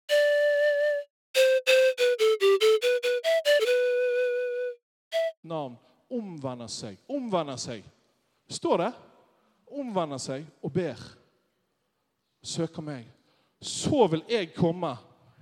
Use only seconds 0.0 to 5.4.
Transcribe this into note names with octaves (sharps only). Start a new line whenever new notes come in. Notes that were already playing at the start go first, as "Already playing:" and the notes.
D5
C5
C5
B4
A4
G4
A4
B4
B4
E5
D5
A4
B4
E5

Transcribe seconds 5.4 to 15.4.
navn, omvender seg Omvender seg. Står det? Omvender seg og ber. Søker meg så vil jeg komme